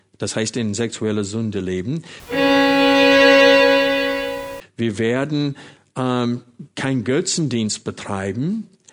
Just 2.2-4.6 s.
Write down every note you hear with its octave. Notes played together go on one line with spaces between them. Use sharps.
C#4 B4